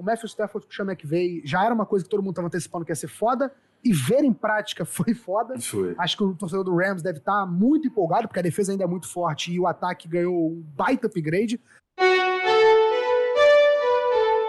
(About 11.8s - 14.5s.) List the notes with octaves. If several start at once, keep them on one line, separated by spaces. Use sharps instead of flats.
F#4
A4
B4
D5
B4
A4